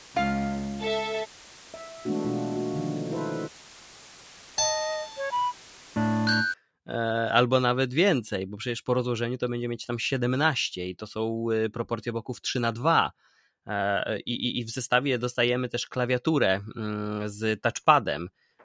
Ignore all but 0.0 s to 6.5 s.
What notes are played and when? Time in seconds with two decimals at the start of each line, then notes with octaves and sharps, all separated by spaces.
0.16 C#2 F4 F5
0.81 A4 E5
1.74 E5
2.05 E3 G#3 A3 B3 D4 F#4
2.24 B2 G#3 D4 F4
2.52 A#3 F#4
2.74 D3 D#3 F3
3.11 D#4 E4 A4 B4 C5 E5
4.58 D#5 A5
5.17 C#5
5.31 B5
5.96 A2 D4
6.27 F#6 G6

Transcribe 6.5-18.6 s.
e, albo nawet więcej, bo przecież po rozłożeniu to będzie mieć tam 17 i to są e, proporcje boków 3 na 2. I, i, I w zestawie dostajemy też klawiaturę mm, z touchpadem.